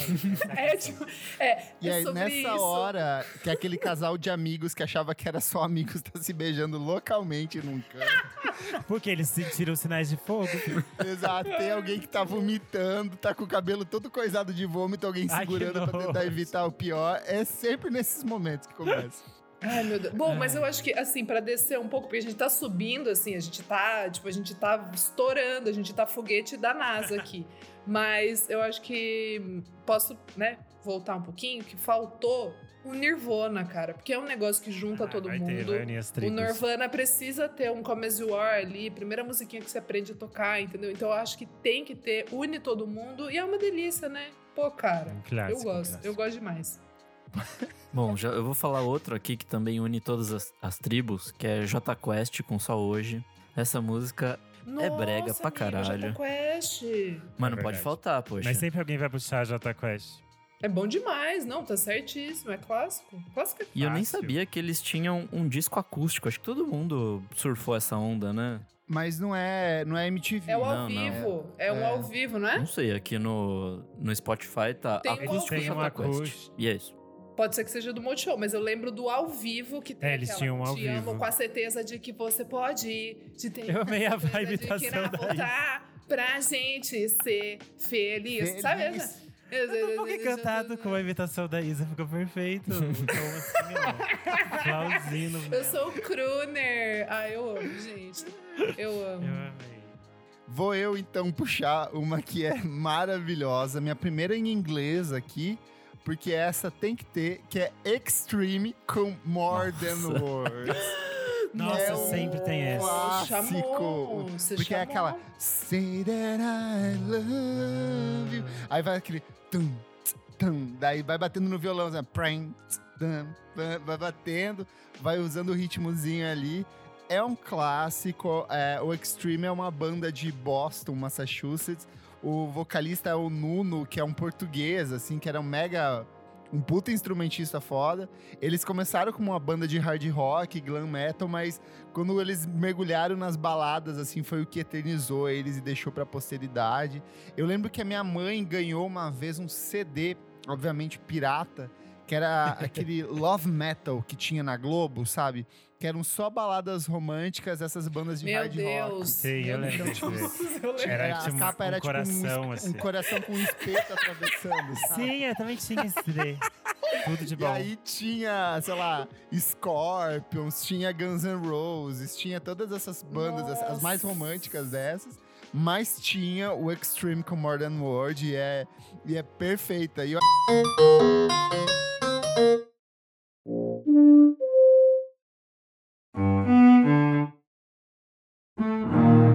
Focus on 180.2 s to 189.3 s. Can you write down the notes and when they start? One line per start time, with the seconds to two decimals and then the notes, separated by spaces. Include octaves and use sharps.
180.21 B5
180.48 A#3
180.64 D6
180.78 D#3
180.99 E2
181.29 F4
181.51 F3
181.67 C#5
182.02 C4
182.23 D#5
182.36 A#3
183.46 A#1
183.86 D4
184.41 C5
186.15 G2
186.45 B3
186.83 D3
188.59 A3
188.89 A#2 D#3